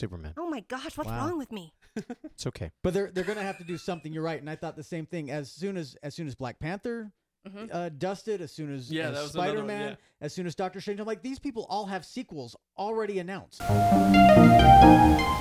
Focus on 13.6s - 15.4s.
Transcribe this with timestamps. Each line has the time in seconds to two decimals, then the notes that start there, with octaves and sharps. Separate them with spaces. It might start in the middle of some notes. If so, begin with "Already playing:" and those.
Already playing: F5
13.69 G#2
13.92 G3 D4
14.14 C2 F5
14.29 D#5
14.36 A#2 F3 A#3 D#4
14.44 F5
14.59 C2 G5
14.81 A#2 F3 A#3 D#4 G#5
15.04 D#2
15.19 C6